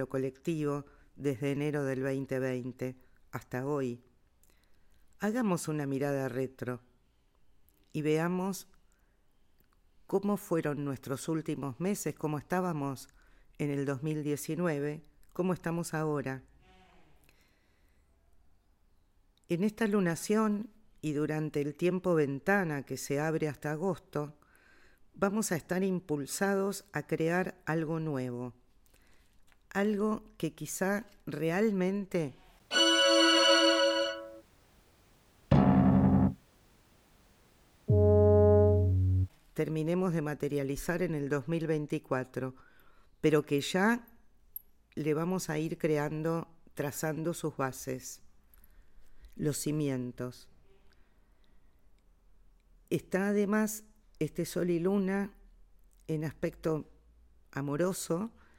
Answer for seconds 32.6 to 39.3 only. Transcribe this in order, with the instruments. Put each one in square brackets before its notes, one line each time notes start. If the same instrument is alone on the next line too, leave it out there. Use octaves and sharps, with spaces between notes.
[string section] E4 C#5 F#6
[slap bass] F#1 C2
[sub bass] F#2 [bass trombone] G#3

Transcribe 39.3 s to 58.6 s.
terminemos de materializar en el 2024, pero que ya le vamos a ir creando, trazando sus bases, los cimientos. Está además este Sol y Luna en aspecto amoroso